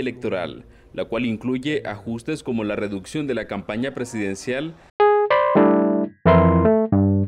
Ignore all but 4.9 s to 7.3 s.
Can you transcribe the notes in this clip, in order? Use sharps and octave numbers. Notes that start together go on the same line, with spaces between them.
G#4
C5 D5 B5 C6
G3 A3 D4 E4
F2 E3 E4 A#4 C6
A3
G2 D4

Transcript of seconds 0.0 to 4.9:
electoral, la cual incluye ajustes como la reducción de la campaña presidencial